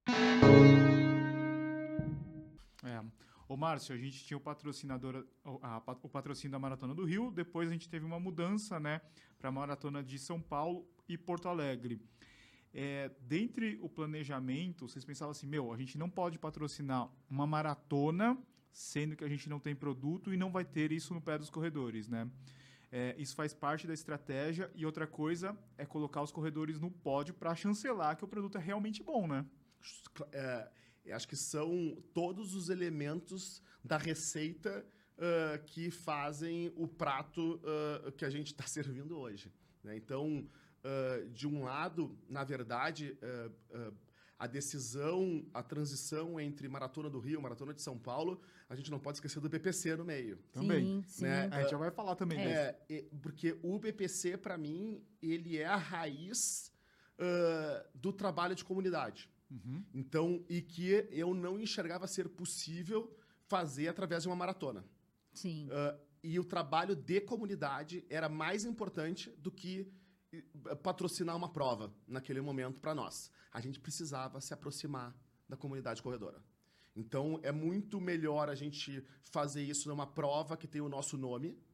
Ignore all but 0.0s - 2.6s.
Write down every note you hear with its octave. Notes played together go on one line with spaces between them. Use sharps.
B3 A4
A2 C#3 D#4 D#5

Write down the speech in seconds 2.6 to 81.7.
É. Ô, Márcio, a gente tinha o patrocinador, o patrocínio da Maratona do Rio, depois a gente teve uma mudança, né, para a Maratona de São Paulo e Porto Alegre. É, dentre o planejamento, vocês pensavam assim, meu, a gente não pode patrocinar uma maratona, sendo que a gente não tem produto e não vai ter isso no pé dos corredores, né? É, isso faz parte da estratégia e outra coisa é colocar os corredores no pódio para chancelar que o produto é realmente bom, né? É, acho que são todos os elementos da receita ah, que fazem o prato ah, que a gente está servindo hoje. né? Então, ah, de um lado, na verdade, ah, ah, a decisão, a transição entre Maratona do Rio e Maratona de São Paulo, a gente não pode esquecer do BPC no meio. Também. Sim, sim. Né? A gente já vai falar também disso. É, porque o BPC, para mim, ele é a raiz do trabalho de comunidade. Então, e que eu não enxergava ser possível fazer através de uma maratona. Sim. Ah, e o trabalho de comunidade era mais importante do que patrocinar uma prova naquele momento para nós. A gente precisava se aproximar da comunidade corredora. Então é muito melhor a gente fazer isso numa prova que tem o nosso nome,